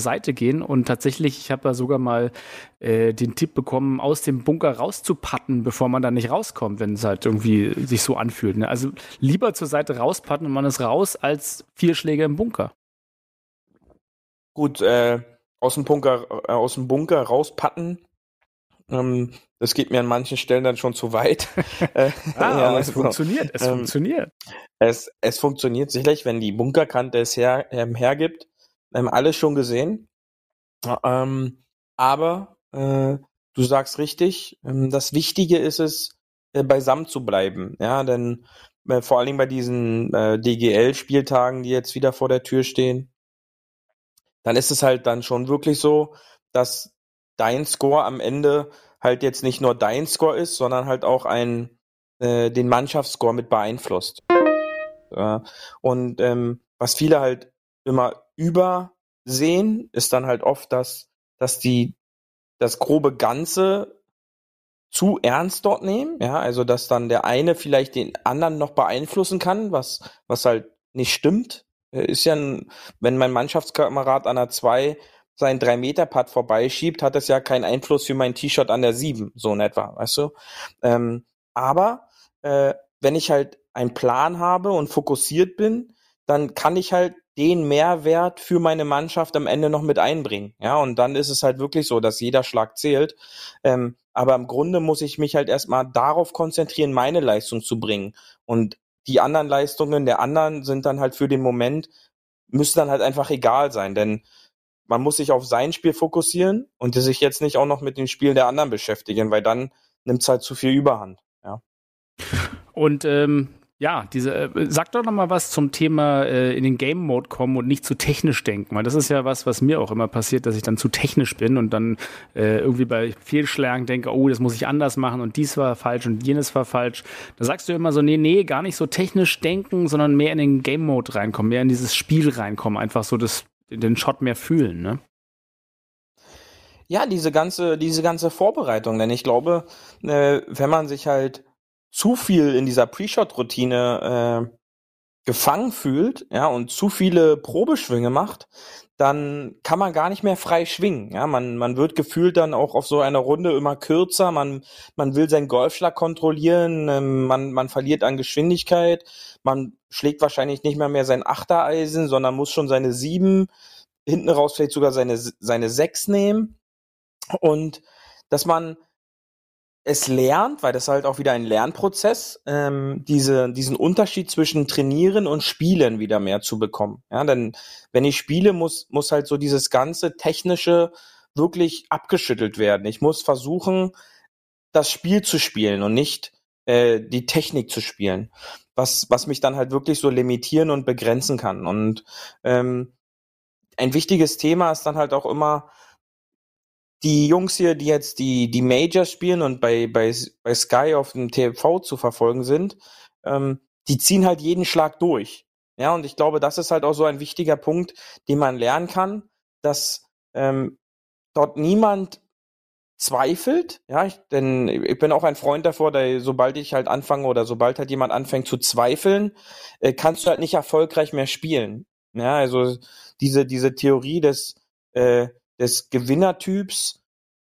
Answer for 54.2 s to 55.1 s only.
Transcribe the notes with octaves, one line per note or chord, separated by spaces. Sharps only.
F4
C5
D#4
D#5